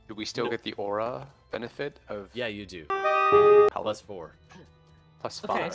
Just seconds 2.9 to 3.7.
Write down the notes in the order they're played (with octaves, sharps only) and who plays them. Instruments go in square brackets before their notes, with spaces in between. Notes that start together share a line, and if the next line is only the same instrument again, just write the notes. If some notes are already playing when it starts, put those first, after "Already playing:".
Already playing: [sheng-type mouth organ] G4
D#5
[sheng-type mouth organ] G4 [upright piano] G#4